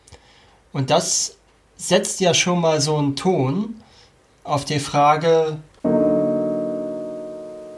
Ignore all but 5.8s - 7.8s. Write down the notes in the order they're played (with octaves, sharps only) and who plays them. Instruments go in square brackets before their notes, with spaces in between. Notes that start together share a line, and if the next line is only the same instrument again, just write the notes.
[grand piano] D3 F#3 A#3 D#4